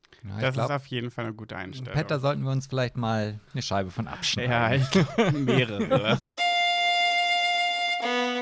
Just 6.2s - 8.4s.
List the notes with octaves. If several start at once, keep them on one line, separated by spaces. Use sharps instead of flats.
F5
B3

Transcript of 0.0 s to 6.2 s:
Ja, Das glaub, ist auf jeden Fall eine gute Einstellung. Pet, da sollten wir uns vielleicht mal eine Scheibe von abschneiden. ja, ich mehrere.